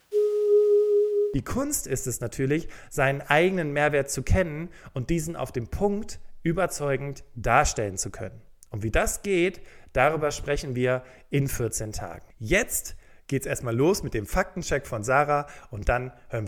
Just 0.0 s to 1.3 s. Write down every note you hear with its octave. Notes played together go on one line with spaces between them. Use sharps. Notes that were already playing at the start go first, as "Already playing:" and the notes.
G#4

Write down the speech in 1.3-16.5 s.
die Kunst ist es natürlich, seinen eigenen Mehrwert zu kennen und diesen auf dem Punkt überzeugend darstellen zu können. Und wie das geht, darüber sprechen wir in 14 Tagen. Jetzt geht's erstmal los mit dem Faktencheck von Sarah und dann hören